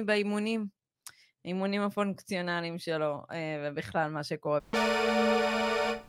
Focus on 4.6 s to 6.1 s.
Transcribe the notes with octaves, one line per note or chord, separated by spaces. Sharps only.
A3 A#4 D5 F#5 D#7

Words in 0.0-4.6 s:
באימונים, האימונים הפונקציונליים שלו, אה, ובכלל מה שקורה